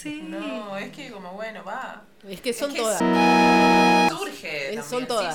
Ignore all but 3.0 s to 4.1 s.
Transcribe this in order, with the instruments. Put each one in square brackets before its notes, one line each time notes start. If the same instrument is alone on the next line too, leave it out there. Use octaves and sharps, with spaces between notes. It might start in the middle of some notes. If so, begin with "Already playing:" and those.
Already playing: [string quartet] F#3 B3 E4 A#4 D#5
[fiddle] G#5